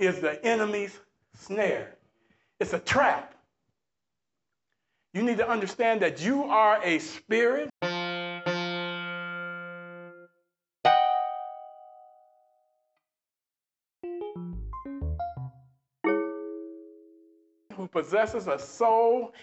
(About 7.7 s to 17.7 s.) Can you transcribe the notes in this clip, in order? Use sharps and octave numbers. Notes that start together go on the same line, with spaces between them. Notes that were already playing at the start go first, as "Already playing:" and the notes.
F3
F3
D#5 F#5 G5
F4
G#4
F3
G#1
C6
C#4
D#2
F5
C3
E4 G#4 C#5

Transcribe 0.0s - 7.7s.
is the enemy's snare. It's a trap. You need to understand that you are a spirit